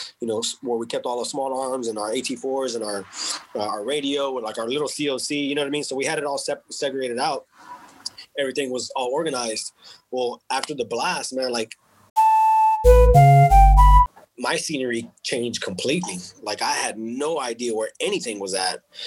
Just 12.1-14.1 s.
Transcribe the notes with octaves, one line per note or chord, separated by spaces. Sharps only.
A5
A1 B4
C#3 F5
G1 G5
B5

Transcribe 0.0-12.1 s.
you know, where we kept all the small arms and our AT4s and our uh, our radio, and like our little COC. You know what I mean? So we had it all sep- segregated out. Everything was all organized. Well, after the blast, man, like